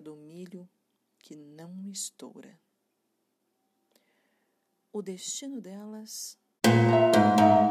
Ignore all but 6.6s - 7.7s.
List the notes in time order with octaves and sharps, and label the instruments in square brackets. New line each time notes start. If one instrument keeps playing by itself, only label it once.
[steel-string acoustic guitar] A#2 [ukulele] B4
[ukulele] E5 A#5
[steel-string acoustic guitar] G#2 [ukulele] B4
[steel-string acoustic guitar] G#2 [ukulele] E5 A#5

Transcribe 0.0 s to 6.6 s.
do milho que não estoura o destino delas